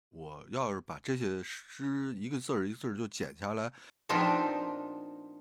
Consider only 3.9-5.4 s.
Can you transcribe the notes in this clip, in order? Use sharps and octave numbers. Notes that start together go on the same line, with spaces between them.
A#2 F3 B3 C4 D4 D#4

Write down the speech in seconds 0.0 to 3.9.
我要是把这些诗一个字儿一个字儿就剪下来，